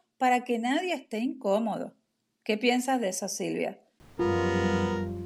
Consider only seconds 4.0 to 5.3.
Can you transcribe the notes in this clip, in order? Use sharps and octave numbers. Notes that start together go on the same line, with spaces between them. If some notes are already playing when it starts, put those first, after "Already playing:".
F#2 F3 G3 B3 F4 A#4